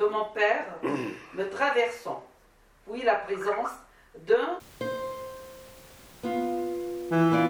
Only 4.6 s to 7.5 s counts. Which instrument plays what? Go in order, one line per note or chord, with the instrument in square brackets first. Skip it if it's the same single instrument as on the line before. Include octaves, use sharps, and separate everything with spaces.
[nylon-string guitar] C5
B3 F4
[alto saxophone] E3
[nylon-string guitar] B3 F4 D5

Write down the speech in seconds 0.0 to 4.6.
mon père me traversant, puis la présence d'un